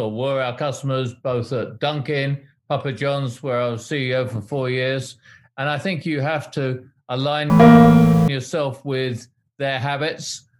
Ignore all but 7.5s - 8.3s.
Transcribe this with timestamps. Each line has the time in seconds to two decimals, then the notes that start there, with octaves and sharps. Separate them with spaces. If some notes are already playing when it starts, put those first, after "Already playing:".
Already playing: A2 E3 A3
7.60 A#3